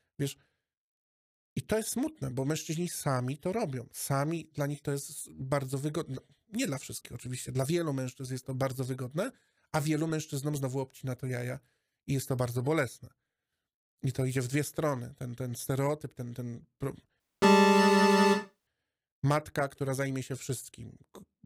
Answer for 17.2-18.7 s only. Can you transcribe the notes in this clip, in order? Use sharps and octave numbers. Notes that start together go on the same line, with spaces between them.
G3 G#3 A5